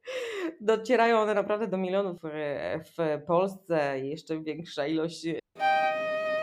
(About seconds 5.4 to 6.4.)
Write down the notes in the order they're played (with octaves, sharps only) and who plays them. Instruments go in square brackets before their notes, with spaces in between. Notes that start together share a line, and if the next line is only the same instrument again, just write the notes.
[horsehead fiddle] D#5 [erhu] G5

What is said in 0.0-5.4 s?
Docierają one naprawdę do milionów e, w Polsce, jeszcze większa ilość